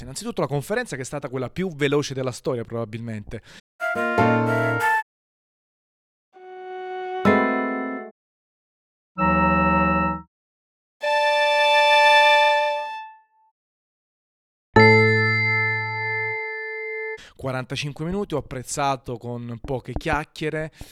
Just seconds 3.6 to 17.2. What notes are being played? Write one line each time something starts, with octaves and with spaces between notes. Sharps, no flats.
E5 F5
A#3 F4 D#5
A#2 C#4 D#4 A4 F5
A#4 E5
A5
F#4
G#3 A3 C4 B4 E6 A6 C7
D#2 E3 F#3 D#4 A#5 E6
D5 A5
A2 A4 A6 C7